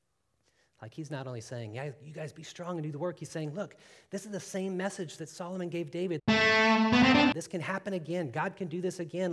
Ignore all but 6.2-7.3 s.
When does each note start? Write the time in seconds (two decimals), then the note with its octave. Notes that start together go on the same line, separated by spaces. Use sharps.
6.28 A3
6.93 B3
7.03 C4
7.15 D4